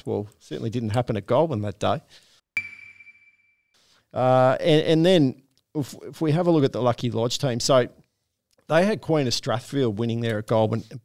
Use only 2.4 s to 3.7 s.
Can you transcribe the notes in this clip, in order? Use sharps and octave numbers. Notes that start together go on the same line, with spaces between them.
D7